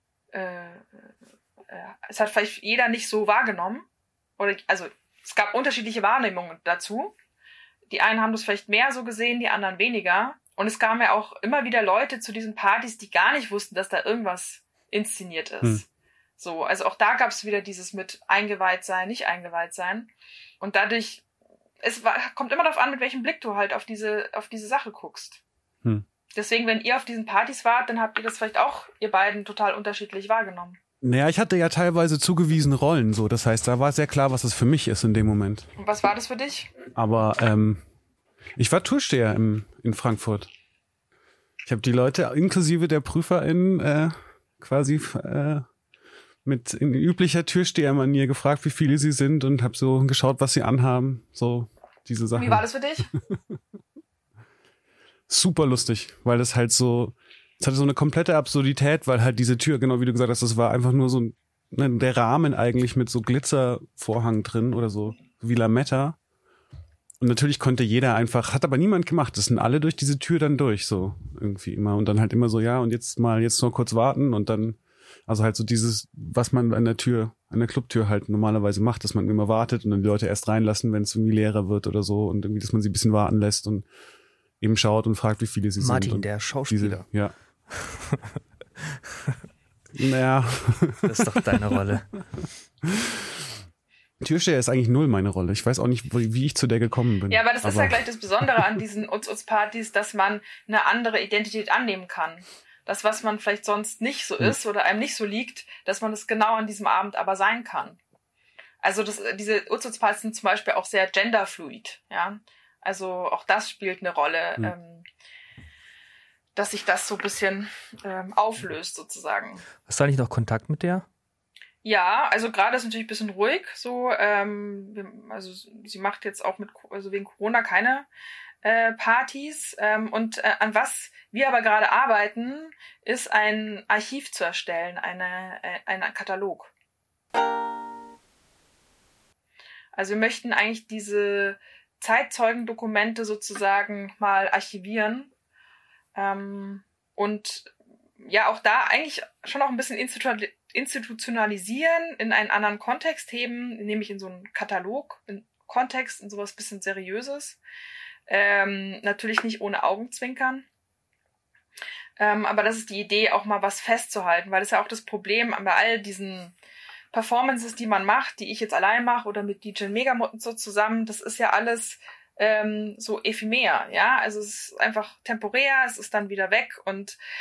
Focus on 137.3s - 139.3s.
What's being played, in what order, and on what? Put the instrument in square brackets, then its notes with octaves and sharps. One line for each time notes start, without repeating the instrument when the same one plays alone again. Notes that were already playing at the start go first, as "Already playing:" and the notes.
[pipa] A#3 D4 G4 A#4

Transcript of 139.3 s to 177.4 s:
Also wir möchten eigentlich diese Zeitzeugendokumente sozusagen mal archivieren ähm, und ja auch da eigentlich schon auch ein bisschen institutionalisieren, in einen anderen Kontext heben, nämlich in so einen Katalog, in Kontext, in sowas bisschen Seriöses. Ähm, natürlich nicht ohne Augenzwinkern. Ähm, aber das ist die Idee, auch mal was festzuhalten, weil das ist ja auch das Problem bei all diesen Performances, die man macht, die ich jetzt allein mache oder mit DJ Megamut und so zusammen, das ist ja alles ähm, so ephemer, ja. Also es ist einfach temporär, es ist dann wieder weg und